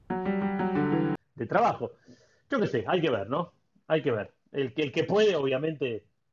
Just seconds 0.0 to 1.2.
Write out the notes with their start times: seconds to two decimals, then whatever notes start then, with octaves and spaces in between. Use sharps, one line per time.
0.10 F#3
0.25 G3
0.42 G3
0.59 F#3
0.75 D3
0.92 E3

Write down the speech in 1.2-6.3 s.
de trabajo. Yo qué sé, hay que ver, ¿no? Hay que ver. El que, el que puede, obviamente,